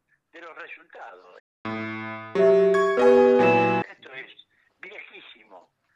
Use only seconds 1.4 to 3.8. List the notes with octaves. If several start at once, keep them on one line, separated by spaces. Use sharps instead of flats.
A2
F#3 G4 E5
C#6 G#6
B3 G4 B4 D#5 G#5
A#2 F#3 E4 G#5 E7